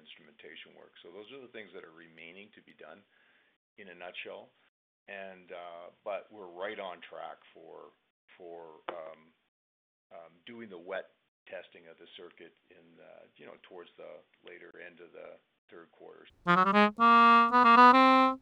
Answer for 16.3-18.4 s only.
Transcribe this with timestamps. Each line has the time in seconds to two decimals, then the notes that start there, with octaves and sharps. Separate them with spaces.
16.48 F3
16.56 F#3
16.65 G3
16.73 G#3
17.00 A#3
17.52 B3
17.64 A#3
17.77 B3
17.93 C4